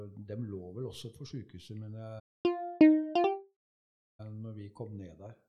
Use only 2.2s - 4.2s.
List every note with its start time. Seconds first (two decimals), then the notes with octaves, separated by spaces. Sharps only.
2.45 F4
2.81 D#4
3.15 F4
3.24 G4